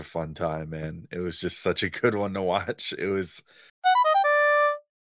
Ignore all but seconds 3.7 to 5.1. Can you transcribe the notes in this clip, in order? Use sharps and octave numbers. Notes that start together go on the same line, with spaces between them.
F#5
B5
D#5
G5
D5